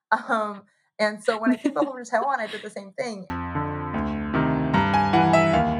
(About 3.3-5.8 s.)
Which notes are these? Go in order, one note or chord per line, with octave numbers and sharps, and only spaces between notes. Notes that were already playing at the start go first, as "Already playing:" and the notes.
Already playing: F2 A5
D3
D2
C3 D#3
G2 A#5
G#5
E3 F#5
E5
D#2 F5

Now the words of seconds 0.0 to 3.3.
Um, and so when I came home to Taiwan, I did the same thing.